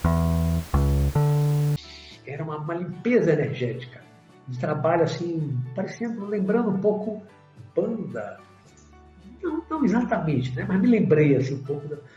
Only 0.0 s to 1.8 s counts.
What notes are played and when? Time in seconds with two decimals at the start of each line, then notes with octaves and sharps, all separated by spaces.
0.04 E2
0.74 C#2
1.15 D3